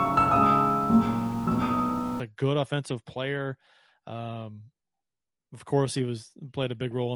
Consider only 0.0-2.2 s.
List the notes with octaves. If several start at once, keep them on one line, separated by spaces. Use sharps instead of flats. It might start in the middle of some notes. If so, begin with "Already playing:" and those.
Already playing: C#3 F#3 C#6 E6
E6
C#3 G#3 D#6
A#2 F#3
B2 F#3 E6
D#6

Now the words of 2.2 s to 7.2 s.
a good offensive player. Um, of course, he was played a big role